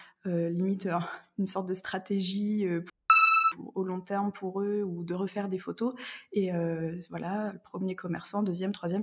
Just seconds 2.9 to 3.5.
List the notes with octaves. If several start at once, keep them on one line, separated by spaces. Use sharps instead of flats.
E6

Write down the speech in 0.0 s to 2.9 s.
euh limite une sorte de stratégie